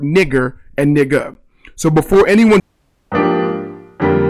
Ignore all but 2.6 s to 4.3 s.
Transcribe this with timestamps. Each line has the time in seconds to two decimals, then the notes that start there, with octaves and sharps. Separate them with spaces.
3.12 G#2 F3 A#3 D4 G4
4.00 F2 D3 G3 A#3 F4